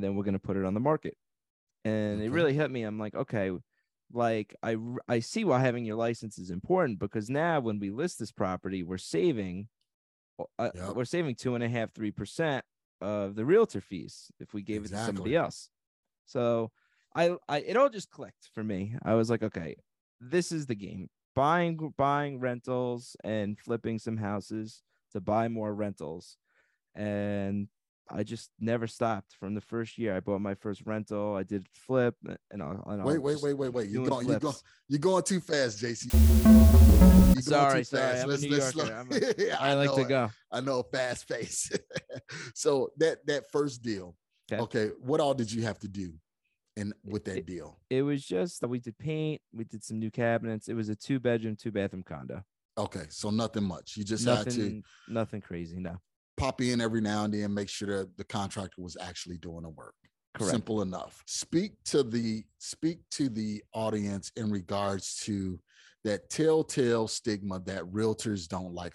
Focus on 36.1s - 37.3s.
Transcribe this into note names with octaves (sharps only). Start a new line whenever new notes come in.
D2
D2
A3
D#2
D#2
B1
F#3
D1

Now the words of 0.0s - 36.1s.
then we're gonna put it on the market." And it really hit me. I'm like, okay, like I I see why having your license is important because now when we list this property, we're saving, uh, Yep. we're saving two and a half, three percent of the realtor fees if we gave it to somebody else. So I, I, it all just clicked for me. I was like, okay, this is the game: buying, buying rentals and flipping some houses to buy more rentals, and I just never stopped from the first year. I bought my first rental. I did flip, and I'll, and I'll Wait, wait, wait, wait, wait. You're going, you're going, you're going too fast, Jason.